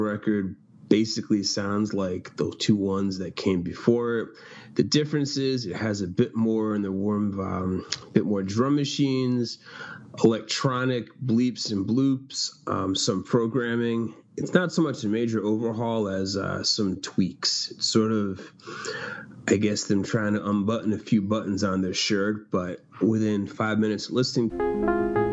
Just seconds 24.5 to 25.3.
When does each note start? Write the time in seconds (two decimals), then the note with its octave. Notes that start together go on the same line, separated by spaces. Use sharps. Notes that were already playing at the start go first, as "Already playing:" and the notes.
Already playing: C4 F4
24.60 G#4
24.74 G#3
24.83 E4
24.88 F4
25.16 A2 G#4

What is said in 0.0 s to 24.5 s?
record basically sounds like the two ones that came before it. The difference is it has a bit more in the warm, um, bit more drum machines, electronic bleeps and bloops, um, some programming. It's not so much a major overhaul as uh, some tweaks. It's sort of, I guess, them trying to unbutton a few buttons on their shirt, but within five minutes listening